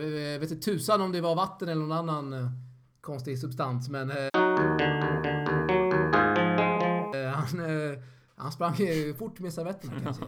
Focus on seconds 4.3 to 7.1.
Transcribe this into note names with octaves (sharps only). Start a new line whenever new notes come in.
F#3 D#4 F#4
D#2
D3
D#2
D3
D#2
F#3
D#2
G#2 F4 G#4
F3
G#3
F3